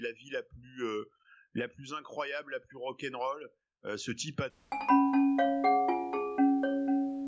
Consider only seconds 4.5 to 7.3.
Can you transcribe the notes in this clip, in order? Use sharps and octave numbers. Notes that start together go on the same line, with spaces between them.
G#5
A5
C#4 B5
C#4 A5
C#5 F5
G#4 F#5
F4 G#5
G#4 A5
C#4
C#5
C#4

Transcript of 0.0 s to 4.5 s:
la vie la plus euh, la plus incroyable la plus rock'n'roll. Euh, ce type a